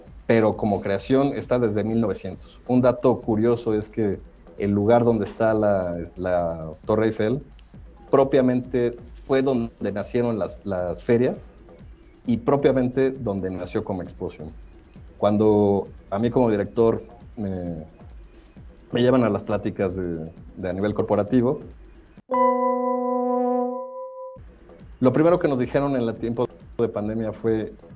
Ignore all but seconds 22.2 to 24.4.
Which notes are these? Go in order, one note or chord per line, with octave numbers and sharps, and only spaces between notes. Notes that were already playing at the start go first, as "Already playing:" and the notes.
B3 C5 B5